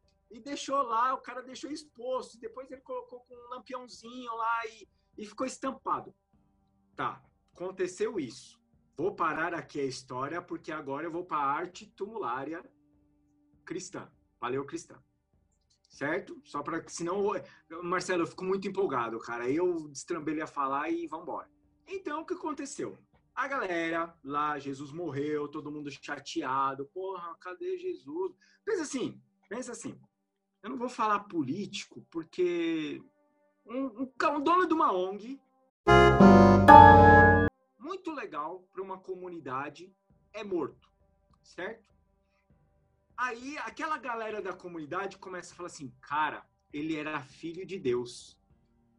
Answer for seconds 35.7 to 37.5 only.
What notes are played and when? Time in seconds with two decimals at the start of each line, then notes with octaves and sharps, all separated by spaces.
35.87 C2 C3 F4 G#4
36.20 G1 F#3 G3 B3 F4
36.68 A1 F#2 D3 D4 G#5